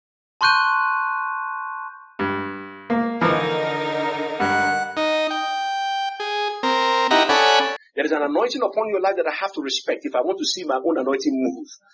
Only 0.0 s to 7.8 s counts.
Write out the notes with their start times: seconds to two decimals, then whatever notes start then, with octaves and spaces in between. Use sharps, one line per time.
0.41 A5 C6 C#6 F#6 G6 D#7
2.19 G2
2.90 A#3
3.21 D3 E3 F3 D#4 A#4
4.40 G2 F#5
4.97 D#4
5.31 G5
6.20 G#4
6.63 C4 A#4
7.11 D#4 E4 G4 F#5 A#5
7.29 C#4 A4 D5 F#5 G#5 B5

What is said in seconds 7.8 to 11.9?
There is an anointing upon your life that I have to respect if I want to see my own anointing move.